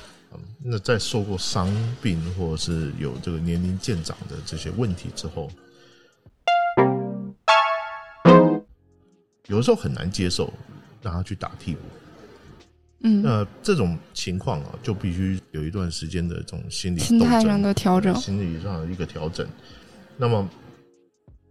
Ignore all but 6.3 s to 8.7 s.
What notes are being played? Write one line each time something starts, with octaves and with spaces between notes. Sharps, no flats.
F5
C3 G3 A#3
E5 G#5 A5 C#6 F6 G#6
E3 F3 G#3 B3 D#4 C5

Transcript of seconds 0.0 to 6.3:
嗯，那在受过伤病或者是有这个年龄渐长的这些问题之后，